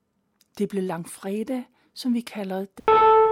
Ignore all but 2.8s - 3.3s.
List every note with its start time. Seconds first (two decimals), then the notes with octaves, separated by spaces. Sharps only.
2.88 A4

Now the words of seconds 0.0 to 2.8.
Det blev langfredag, som vi kalder